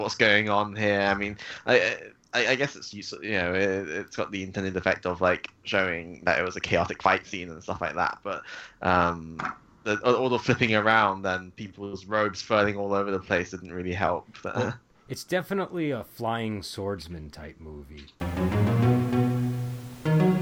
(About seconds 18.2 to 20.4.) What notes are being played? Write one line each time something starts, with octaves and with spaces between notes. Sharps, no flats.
F2
F#2
G#2
A#2
B2
B2
D#3
F#3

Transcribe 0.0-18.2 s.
what's going on here. I mean, I, I, I guess it's useful, you know, it, has got the intended effect of like showing that it was a chaotic fight scene and stuff like that, but um, the, all the flipping around and people's robes furling all over the place didn't really help. Well, it's definitely a flying swordsman type movie.